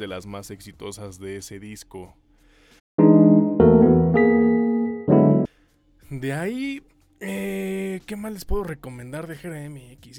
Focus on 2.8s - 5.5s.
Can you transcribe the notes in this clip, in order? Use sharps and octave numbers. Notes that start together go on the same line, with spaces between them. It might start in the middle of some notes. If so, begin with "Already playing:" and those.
E3 G#3 D4 D#4
E2 A3 A#3 F#4 A4 A#4
E3 B3
A#3 G#4 B6
D3 F#3 G#3 B3 E4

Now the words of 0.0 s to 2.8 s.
de las más exitosas de ese disco.